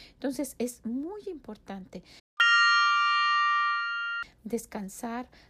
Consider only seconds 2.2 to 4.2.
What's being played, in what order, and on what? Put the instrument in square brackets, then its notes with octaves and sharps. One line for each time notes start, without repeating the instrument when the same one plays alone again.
[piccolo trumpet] D6 [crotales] F6 A#6 F7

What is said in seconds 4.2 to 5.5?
descansar,